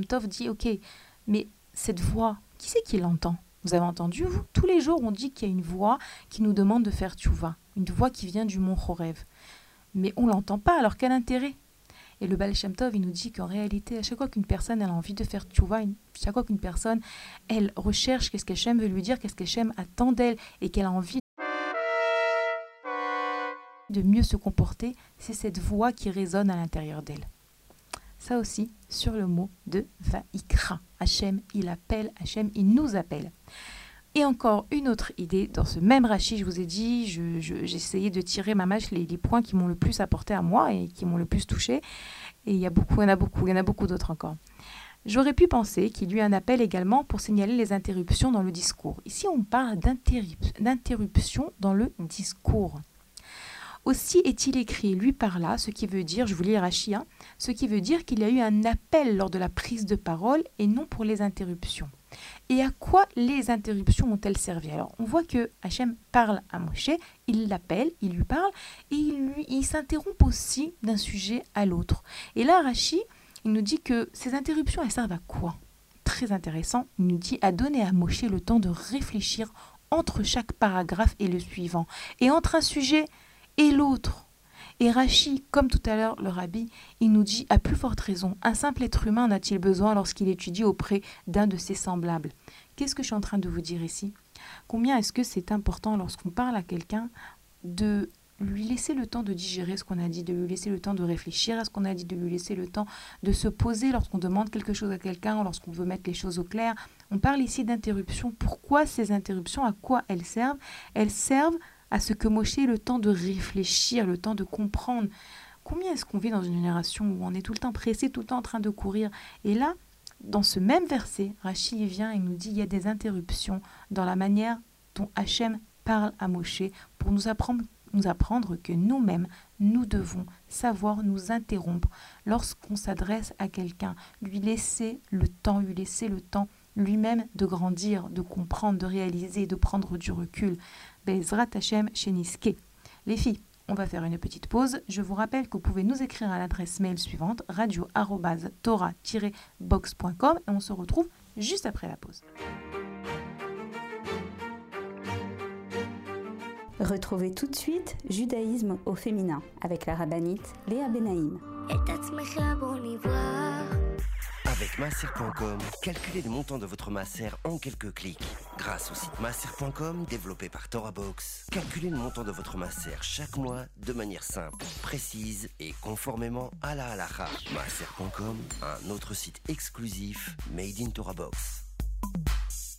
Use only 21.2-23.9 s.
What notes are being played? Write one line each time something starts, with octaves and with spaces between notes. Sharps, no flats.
D4 D#4 F#4 C5 D5
A#4 E5
D4 B4 C5 F#5 C#6